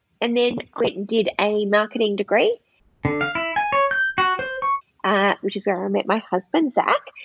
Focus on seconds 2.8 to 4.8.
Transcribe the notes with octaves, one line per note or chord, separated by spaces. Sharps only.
D3
F5
E4
G#5
C#5
G6
F#4
C5
C#6